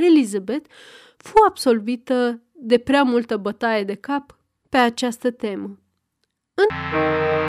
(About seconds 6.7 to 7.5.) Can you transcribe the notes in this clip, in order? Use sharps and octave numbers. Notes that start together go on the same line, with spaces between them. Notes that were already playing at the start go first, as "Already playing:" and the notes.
Already playing: F2 D3 F3 C4
D#3